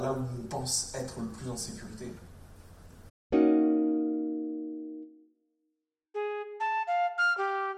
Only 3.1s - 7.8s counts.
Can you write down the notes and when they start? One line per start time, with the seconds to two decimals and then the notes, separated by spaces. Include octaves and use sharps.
3.32 A#3 C#4 D#4 F#4
6.14 G#4
6.60 A5
6.87 F5
7.18 F6
7.38 G4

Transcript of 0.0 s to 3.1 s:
là où on pense être le plus en sécurité.